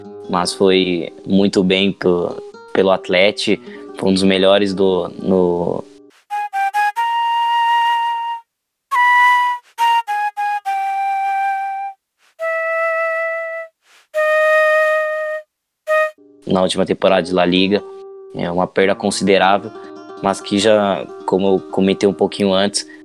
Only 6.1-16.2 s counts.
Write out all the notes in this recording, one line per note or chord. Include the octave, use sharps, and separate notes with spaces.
G#5
G5
G#5
A#5
C#6
B5
A#5
G#5
G#5
G5
E5
D#5
D#5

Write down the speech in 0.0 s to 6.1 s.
mas foi muito bem pro, pelo Atlético. Foi um dos melhores do, no,